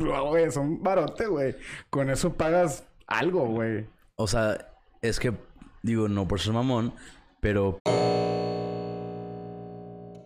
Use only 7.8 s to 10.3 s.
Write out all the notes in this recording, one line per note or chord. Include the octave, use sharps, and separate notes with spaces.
A#1 B2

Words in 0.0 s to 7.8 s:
güey, es un barote, güey. Con eso pagas algo, güey. O sea, es que, digo, no por ser mamón, pero